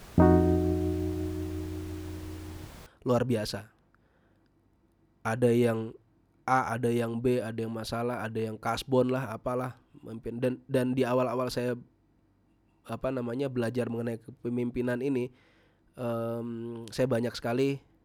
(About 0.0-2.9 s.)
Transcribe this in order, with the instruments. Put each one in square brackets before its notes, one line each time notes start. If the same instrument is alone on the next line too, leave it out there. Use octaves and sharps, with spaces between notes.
[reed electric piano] F2 D#4 F#4